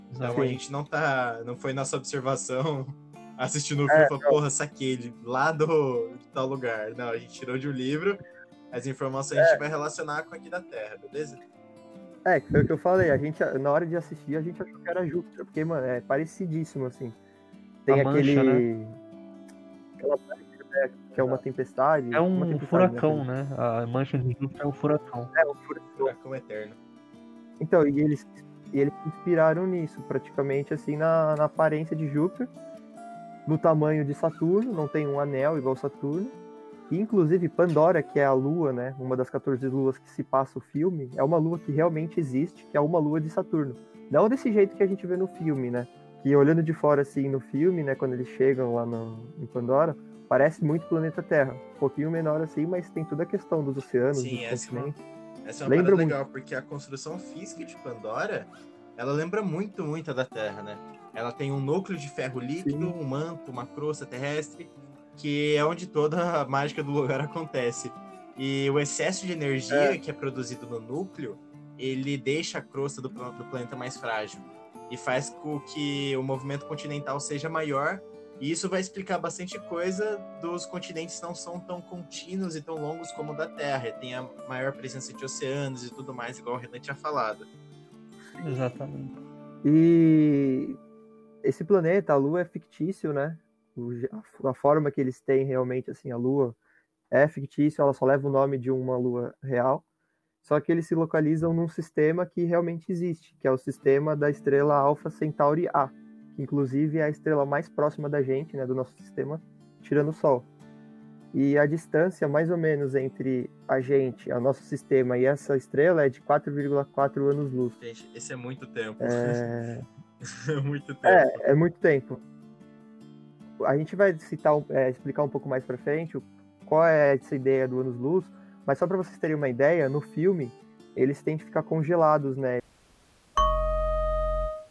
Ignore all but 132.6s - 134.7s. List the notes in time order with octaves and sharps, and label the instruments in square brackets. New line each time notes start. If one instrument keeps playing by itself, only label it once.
[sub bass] F1 [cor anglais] D#5 [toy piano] C#6